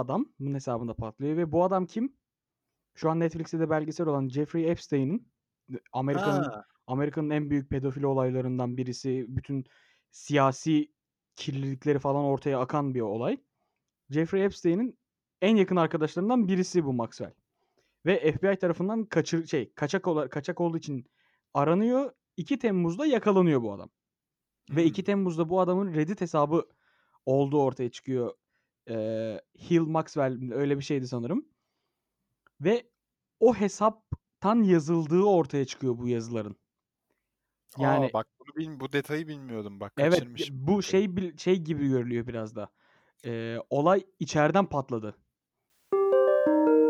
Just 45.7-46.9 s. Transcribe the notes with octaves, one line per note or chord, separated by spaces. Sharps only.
G4
C5
D5
D#4
A#4